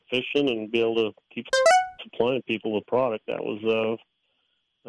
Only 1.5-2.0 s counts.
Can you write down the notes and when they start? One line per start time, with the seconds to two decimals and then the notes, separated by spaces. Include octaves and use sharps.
1.53 C5
1.66 E5
1.71 F#5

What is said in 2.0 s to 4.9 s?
supplying people with product. That was uh,